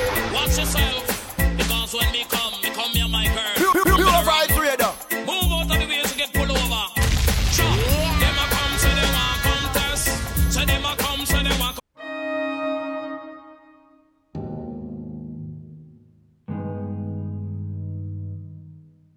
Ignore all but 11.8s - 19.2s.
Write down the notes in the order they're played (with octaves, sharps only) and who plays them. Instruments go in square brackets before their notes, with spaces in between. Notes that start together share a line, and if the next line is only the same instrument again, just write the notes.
[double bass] C#4 D#4 [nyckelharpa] D#5
[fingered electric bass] D#2 G#2 B2
[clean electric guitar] G2 D#3 G#3 B3 D#4